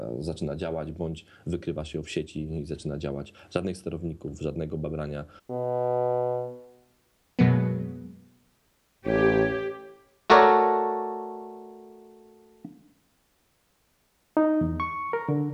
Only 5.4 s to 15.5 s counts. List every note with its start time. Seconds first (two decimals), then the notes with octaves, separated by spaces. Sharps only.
5.51 B2
7.39 F#2 B2 F#3 G#3 A#3 B3
9.06 A1 G4 C#5
10.30 A3 F#4 A4 A#4 C#5 D5
14.37 D#4
14.61 E2
14.80 C#6
15.13 A#4
15.29 D3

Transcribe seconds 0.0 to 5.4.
zaczyna działać, bądź wykrywasz ją w sieci i zaczyna działać. Żadnych sterowników, żadnego babrania.